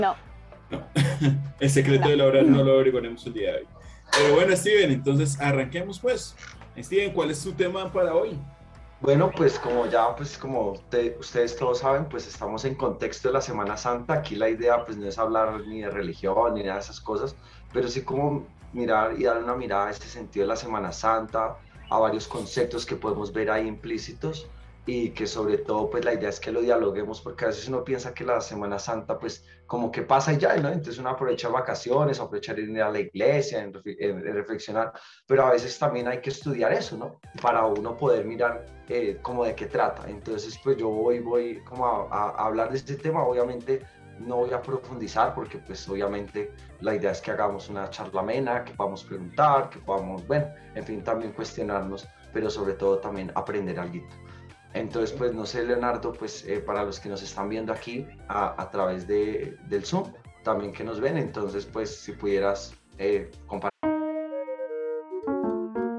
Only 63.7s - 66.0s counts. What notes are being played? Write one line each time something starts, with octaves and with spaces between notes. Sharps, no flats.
D#4
D#5
D#5
D#5
C#5
C5
C5
A#4
F#4
A4
C#4
F#4
A3 F4
A#3 F#4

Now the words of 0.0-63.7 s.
no. El secreto de Laura no lo averiguaremos el día de hoy. Pero bueno, Steven, entonces arranquemos pues. Steven, ¿cuál es tu tema para hoy? Bueno, pues como ya, pues como ustedes todos saben, pues estamos en contexto de la Semana Santa. Aquí la idea pues no es hablar ni de religión ni de esas cosas, pero sí como mirar y dar una mirada a este sentido de la Semana Santa, a varios conceptos que podemos ver ahí implícitos y que sobre todo pues la idea es que lo dialoguemos porque a veces uno piensa que la Semana Santa pues como que pasa y ya, ¿no? Entonces uno aprovecha vacaciones, aprovecha ir a la iglesia, en, reflexionar, pero a veces también hay que estudiar eso, ¿no? Para uno poder mirar eh, como de qué trata. Entonces pues yo hoy voy como a, a hablar de este tema, obviamente no voy a profundizar porque pues obviamente la idea es que hagamos una charla amena, que podamos preguntar, que podamos, bueno, en fin, también cuestionarnos, pero sobre todo también aprender algo. Entonces, pues no sé, Leonardo, pues eh, para los que nos están viendo aquí a, a través de, del Zoom, también que nos ven, entonces pues si pudieras eh,